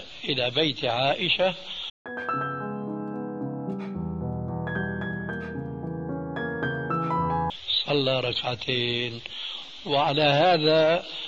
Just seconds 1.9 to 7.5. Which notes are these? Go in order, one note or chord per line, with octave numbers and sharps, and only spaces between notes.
B3 G#6
G6
C#3 E6
G6
G#3
D#4
B3
C#3
G3
E2
B2
E2
G#6
G3 G6
E2 G#6
A#3 G6
C#3
E3
C#4
A#3 G#6
C#3 G6
E3 E6
B5
E2
G#5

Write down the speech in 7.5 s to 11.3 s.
صلى ركعتين. وعلى هذا